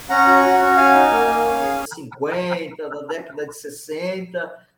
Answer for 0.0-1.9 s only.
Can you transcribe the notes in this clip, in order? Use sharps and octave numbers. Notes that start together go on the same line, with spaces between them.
C#4 F#5 A#5
F#4
F#4
C#4
F#4 F5 G#5
D#4
A#3
A#3
C#4
G#4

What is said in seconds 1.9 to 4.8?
50, da década de 60,